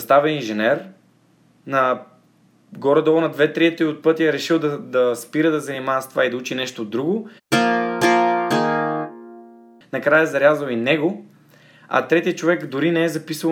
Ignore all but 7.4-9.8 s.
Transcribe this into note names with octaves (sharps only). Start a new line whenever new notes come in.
F3 A#3 F4 A#4
F3 A#3 F4 A#4
D#3 A#3 D#4 G#4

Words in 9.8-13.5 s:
Накрая е зарязал и него. А третия човек дори не е записал